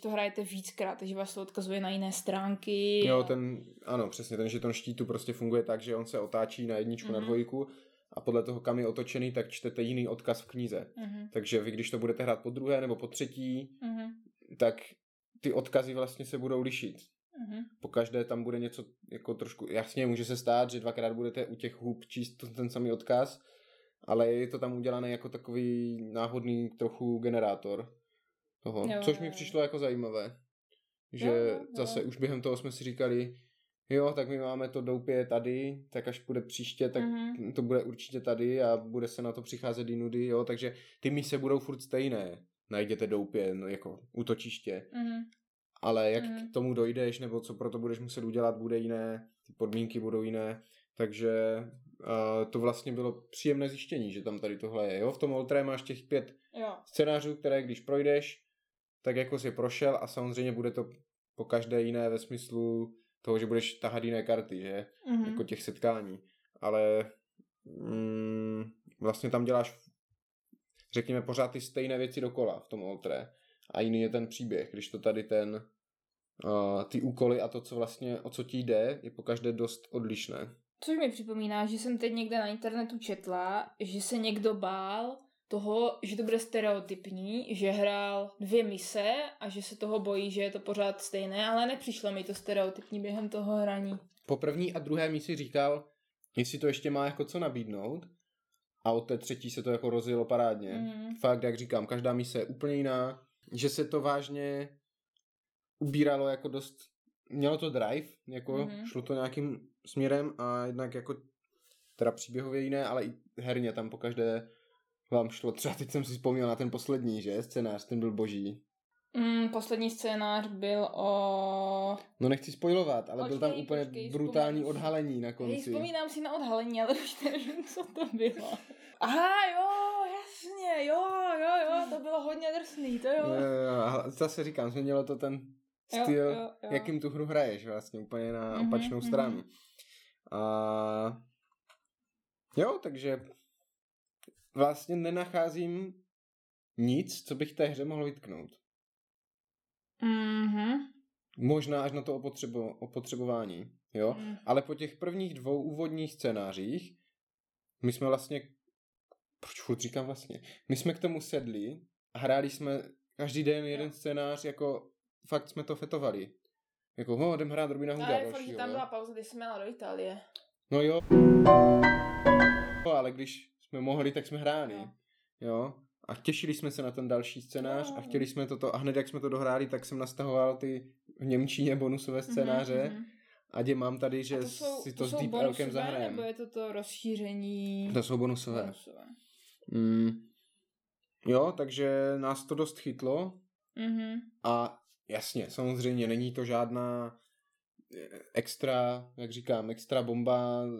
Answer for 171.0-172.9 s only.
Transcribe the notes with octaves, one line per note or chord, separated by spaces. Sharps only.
C3 E3 F#3 B3
B2 E4 D5 F#5 C6
A#5 G6 B6
G1 C#5 B5 G#6
G6 B6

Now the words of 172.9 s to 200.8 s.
ale když jsme mohli, tak jsme hráli. Jo. Jo. A těšili jsme se na ten další scénář a chtěli jsme toto. A hned jak jsme to dohráli, tak jsem nastahoval ty v Němčině bonusové scénáře. Mhm, mhm. A je mám tady, že to jsou, si to, s jsou Deep Elkem zahrajem. nebo je to to rozšíření? To jsou bonusové. bonusové. Mm. Jo, takže nás to dost chytlo Mhm. a jasně, samozřejmě není to žádná eh, extra, jak říkám, extra bomba,